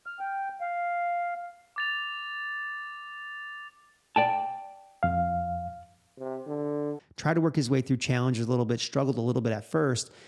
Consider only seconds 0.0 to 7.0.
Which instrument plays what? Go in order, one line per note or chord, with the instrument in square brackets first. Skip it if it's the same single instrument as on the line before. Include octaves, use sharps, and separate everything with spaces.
[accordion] F6
G5
F5
[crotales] D6 A6 F7
[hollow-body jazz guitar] D5 G5 A5
[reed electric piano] F2 F5
[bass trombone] C3
D3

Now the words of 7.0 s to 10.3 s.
tried to work his way through challenges a little bit, struggled a little bit at first,